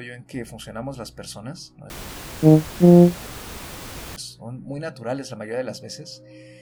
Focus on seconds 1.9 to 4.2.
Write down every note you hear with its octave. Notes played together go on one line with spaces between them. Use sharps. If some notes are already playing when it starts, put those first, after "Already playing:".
D#3
F3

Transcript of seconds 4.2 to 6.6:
son muy naturales la mayoría de las veces,